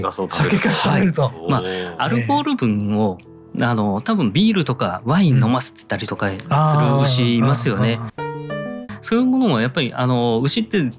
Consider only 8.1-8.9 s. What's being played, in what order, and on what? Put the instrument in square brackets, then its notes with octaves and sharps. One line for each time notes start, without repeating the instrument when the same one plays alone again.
[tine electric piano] D3 [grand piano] A#4
[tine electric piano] D3
[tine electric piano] G#3 [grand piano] D5
[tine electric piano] B3